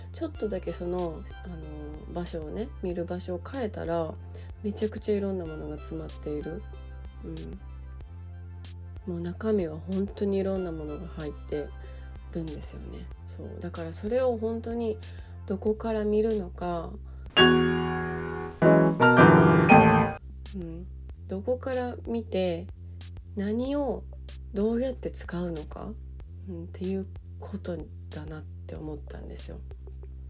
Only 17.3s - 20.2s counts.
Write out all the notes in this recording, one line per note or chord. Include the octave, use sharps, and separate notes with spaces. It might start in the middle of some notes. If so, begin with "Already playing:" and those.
E2 F#4 G#6 F7
E3 F#3 G#3 C#4
B2 A#4 A5 A#5 F6
D#1 F#2 D3 E3 D6 G6
A1 D#2 A4 G5 D#7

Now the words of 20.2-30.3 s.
うん、どこから見て何をどうやって使うのか、うん、っていうことだなって思ったんですよ。